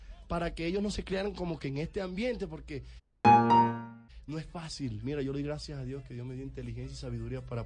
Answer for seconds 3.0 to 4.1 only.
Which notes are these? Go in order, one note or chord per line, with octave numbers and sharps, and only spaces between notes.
A#2 G#5
A#5